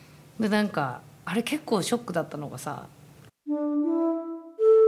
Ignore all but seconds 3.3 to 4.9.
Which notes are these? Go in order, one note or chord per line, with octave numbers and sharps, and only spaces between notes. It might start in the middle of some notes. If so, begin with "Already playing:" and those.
D4
E4
A4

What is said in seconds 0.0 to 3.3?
い。でなんかあれ結構ショックだったのがさ